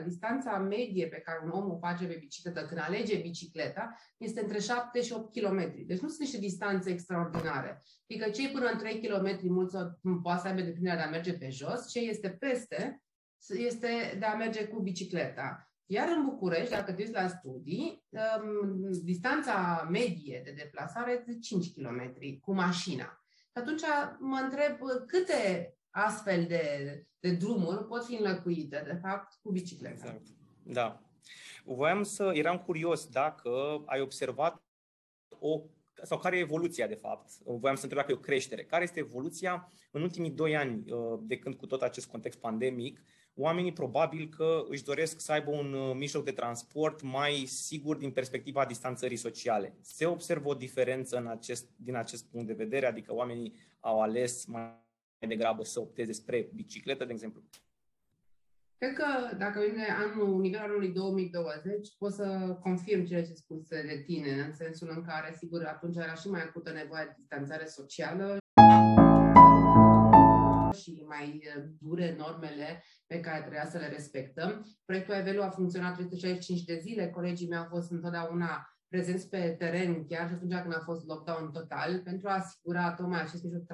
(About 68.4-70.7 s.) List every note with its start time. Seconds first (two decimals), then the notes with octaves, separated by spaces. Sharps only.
68.57 A2 G#5
68.97 A1
69.36 A1 B5
69.75 A2
70.13 A1 A5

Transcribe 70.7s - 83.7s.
și mai eh, dure normele pe care trebuia să le respectăm. Proiectul Evelu a funcționat 365 de zile, colegii mei au fost întotdeauna prezenți pe teren, chiar și atunci când a fost lockdown total, pentru a asigura tocmai acest mijloc de